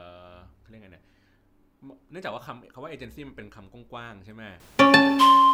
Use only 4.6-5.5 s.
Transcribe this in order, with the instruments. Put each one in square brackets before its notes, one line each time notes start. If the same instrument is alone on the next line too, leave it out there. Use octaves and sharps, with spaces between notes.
[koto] C#4 D5
A5
[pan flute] C6